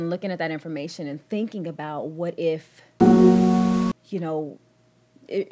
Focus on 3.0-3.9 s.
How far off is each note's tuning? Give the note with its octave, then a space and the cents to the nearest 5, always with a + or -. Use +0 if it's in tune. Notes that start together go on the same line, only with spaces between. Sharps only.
F#3 +0 A#3 +0 F#4 +0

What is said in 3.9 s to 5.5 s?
you know it,